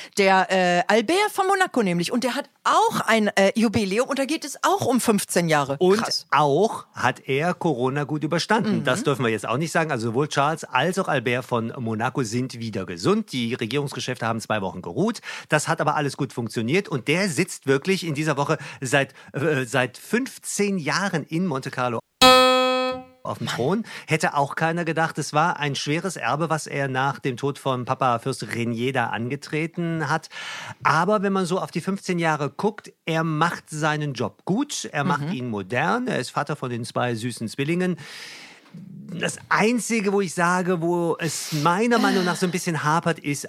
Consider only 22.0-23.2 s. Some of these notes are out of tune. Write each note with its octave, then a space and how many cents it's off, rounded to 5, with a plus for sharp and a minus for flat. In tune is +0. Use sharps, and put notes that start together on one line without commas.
C4 -40